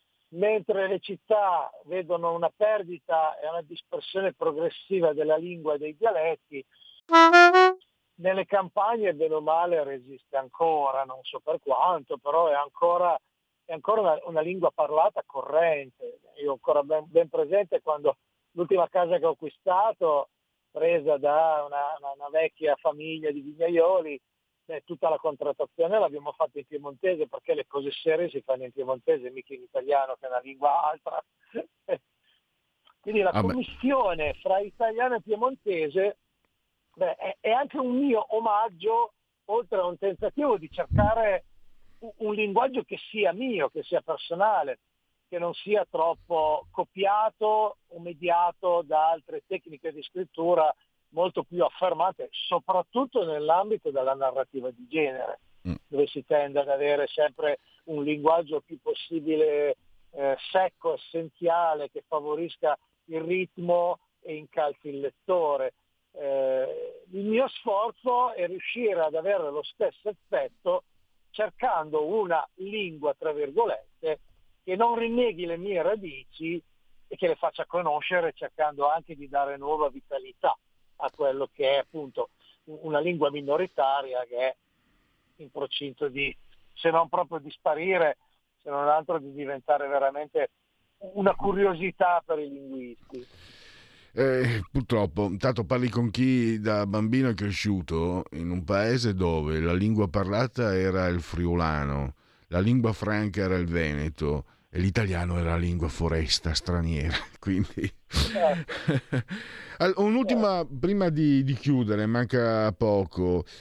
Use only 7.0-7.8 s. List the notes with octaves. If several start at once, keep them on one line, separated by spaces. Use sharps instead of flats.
E4
F4
F#4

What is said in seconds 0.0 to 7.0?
mentre le città vedono una perdita e una dispersione progressiva della lingua e dei dialetti,